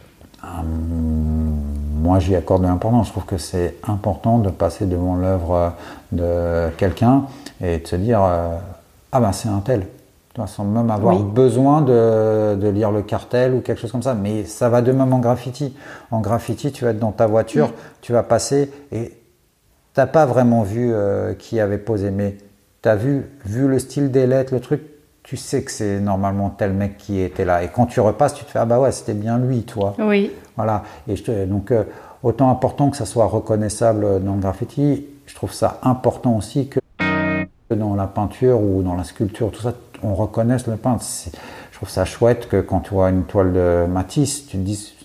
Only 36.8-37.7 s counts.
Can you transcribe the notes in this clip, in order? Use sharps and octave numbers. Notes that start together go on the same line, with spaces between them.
F#2 D#3 D#4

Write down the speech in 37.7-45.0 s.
dans la peinture ou dans la sculpture, tout ça, on reconnaisse le peintre. Je trouve ça chouette que quand tu vois une toile de Matisse, tu te dis